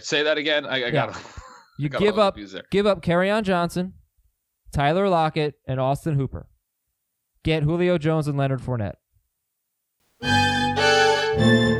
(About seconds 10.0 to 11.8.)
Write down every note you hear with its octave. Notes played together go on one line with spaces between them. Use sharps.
G1 B3 G#5 G6 A6
G#4 A4 D5 G5 F#6 G#6
D#2 A#2 A3 C5 A6